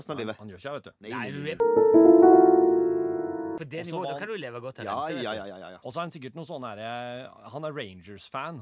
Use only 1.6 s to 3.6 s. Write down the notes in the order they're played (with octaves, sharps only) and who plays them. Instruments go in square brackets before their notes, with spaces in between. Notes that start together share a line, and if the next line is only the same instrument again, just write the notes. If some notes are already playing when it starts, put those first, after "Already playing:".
Already playing: [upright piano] A4 A#4
A4
E4
F4
F#4
F4